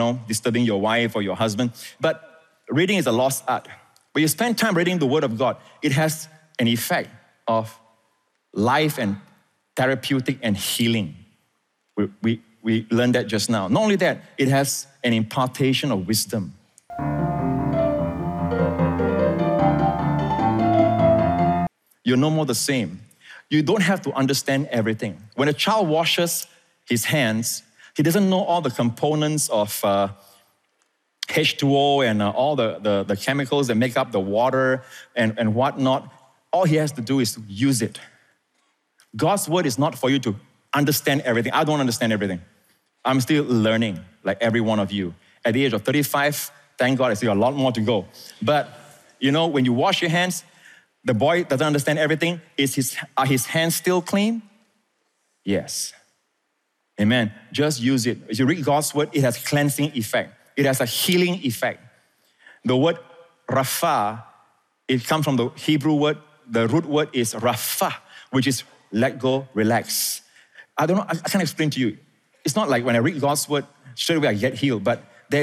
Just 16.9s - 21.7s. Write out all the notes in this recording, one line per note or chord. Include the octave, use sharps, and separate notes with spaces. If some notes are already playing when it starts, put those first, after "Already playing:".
Already playing: F5
D2
F3
C3
D2
E5
D3 D5
F2
F3
F2
A#4
F2 C5
F2 C5
G3 A#4
D5
E3 C5
F3 D5
D2 G5
F3 G5
D2 A5
G3 A5
A5
A2 G5
A2 F5
E5
A2 F5
F2 E5
F2 F5
F3 F5